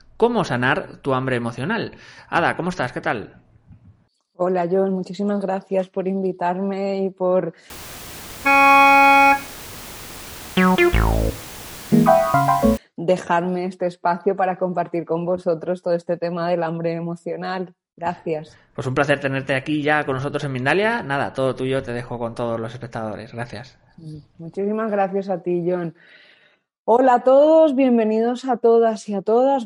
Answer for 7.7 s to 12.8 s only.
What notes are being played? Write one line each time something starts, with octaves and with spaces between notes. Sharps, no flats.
C#4 G#5 C#6
F#3
F4
A1
E3 G#3 A#3
E5 F#5 G5 B5 C#6 D#6
C#3 F5 B5 C6
F5 G5 B5 C6
A#1 A3 B3 C#5